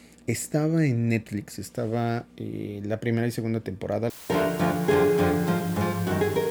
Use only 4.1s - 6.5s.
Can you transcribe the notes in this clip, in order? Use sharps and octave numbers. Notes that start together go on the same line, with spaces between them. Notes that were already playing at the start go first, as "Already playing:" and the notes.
D2 D3 F3 A#4
D2 D3 F3
F2 D3 F3 G#4
F2 D3 F3
G#2 F3
G#2 F3
F#2 D#3 F#4
G#4
A#4